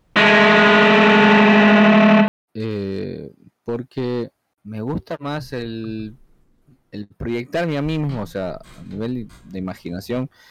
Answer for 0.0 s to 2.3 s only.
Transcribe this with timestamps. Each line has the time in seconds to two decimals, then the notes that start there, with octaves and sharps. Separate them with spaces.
0.17 G#3 A3